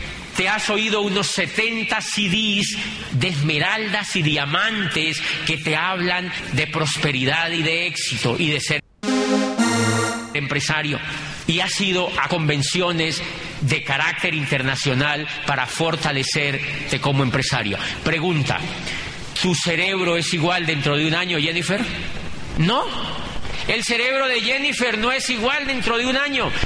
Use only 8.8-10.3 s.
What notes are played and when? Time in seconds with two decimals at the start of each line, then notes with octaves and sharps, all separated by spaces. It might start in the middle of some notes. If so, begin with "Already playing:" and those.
9.03 G#3 C4
9.57 A2 A#3 F6 A#6 C7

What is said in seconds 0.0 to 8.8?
te has oído unos 70 CDs de esmeraldas y diamantes que te hablan de prosperidad y de éxito y de ser